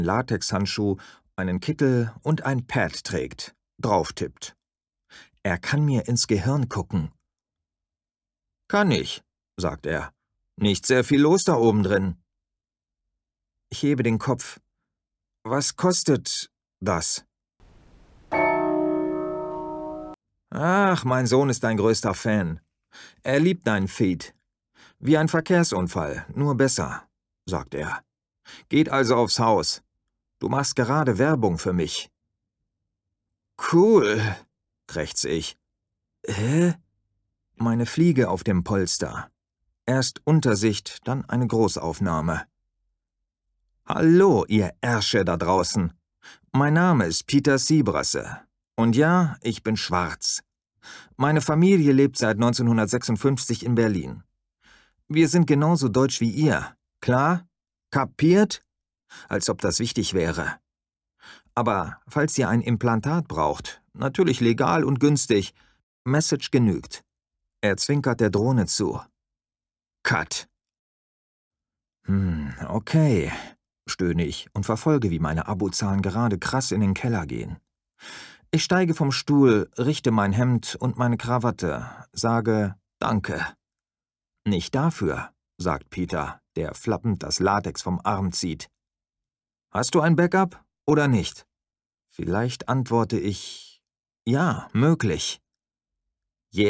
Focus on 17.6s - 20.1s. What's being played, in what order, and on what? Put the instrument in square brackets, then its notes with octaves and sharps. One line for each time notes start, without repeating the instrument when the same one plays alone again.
[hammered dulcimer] D#3 F#3 [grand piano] E5 A5 C#7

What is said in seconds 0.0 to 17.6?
Latexhandschuh, einen Kittel und ein Pad trägt, drauftippt. Er kann mir ins Gehirn gucken. Kann ich, sagt er. Nicht sehr viel los da oben drin. Ich hebe den Kopf. Was kostet das?